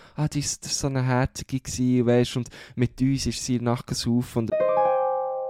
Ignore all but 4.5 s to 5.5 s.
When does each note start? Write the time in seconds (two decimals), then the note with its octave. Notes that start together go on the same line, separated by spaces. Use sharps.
4.52 D#5
4.60 C5
4.68 D6
4.77 G#5
4.85 G5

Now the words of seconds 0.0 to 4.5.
ah, die ist, so eine Herzige gewesen, weißt, und mit uns ist sie nachgesaufen und